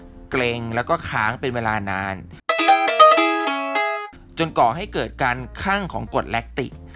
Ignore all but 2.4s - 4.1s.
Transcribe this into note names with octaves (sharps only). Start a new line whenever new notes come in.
E5
E4 G#4
G5
A#3 E5
D#5
E5
E4 G#4
C#4
G#4